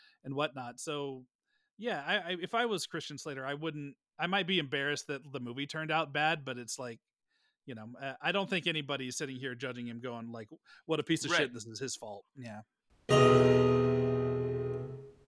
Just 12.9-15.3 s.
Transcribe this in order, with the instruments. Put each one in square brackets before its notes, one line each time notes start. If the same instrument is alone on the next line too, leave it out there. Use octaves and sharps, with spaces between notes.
[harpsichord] B1 E2 C3 D#5 A#5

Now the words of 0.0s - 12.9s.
and whatnot. So yeah I, I if i was christian slater i wouldn't i might be embarrassed that the movie turned out bad but it's like you know I- i don't think anybody's sitting here judging him going like what a piece of Right. shit this is his fault yeah